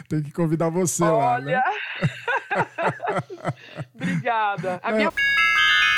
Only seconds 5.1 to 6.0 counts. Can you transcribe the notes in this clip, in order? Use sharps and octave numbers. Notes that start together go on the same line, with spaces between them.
G#6 C#7 F7
E6 C7 E7 F7
D#6 G6 G#6 F#7 G7
F#6 A6 F7
E6 C#7 D#7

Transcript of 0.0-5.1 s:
tem que convidar você lá, né? Obrigada. A É. minha